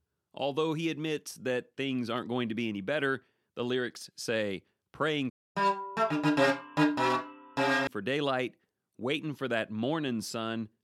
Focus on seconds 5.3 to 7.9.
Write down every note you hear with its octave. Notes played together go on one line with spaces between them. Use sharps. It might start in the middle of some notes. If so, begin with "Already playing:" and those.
G3
A3
D3
D3
C3
D3
B2
C3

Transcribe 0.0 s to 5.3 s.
Although he admits that things aren't going to be any better, the lyrics say, Praying